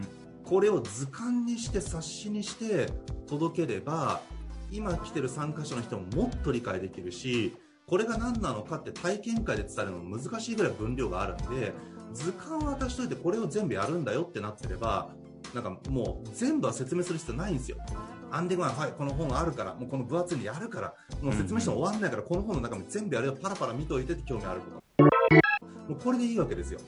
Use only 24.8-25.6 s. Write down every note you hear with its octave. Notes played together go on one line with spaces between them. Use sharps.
D3 D4 F4 F#4 A4 C#5
A#4 C5 E5
D#3 E4 F#4 A4 B5 C#6
G#5 E6